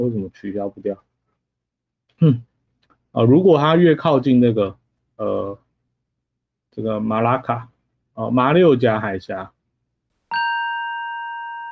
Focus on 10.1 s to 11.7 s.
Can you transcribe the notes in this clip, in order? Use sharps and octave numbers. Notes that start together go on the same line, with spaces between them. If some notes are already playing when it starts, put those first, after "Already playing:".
A#5 G6 F7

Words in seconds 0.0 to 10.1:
为什么取消不掉？嗯，啊，如果它越靠近那个呃这个马拉卡哦马六甲海峡，